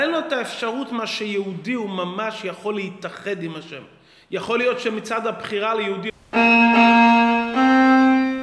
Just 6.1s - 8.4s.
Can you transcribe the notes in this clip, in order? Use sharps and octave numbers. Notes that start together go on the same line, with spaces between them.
A#3
A#3
C4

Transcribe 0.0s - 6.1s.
אין לו את האפשרות מה שיהודי הוא ממש יכול להתאחד עם השם. יכול להיות שמצד הבחירה ליהודי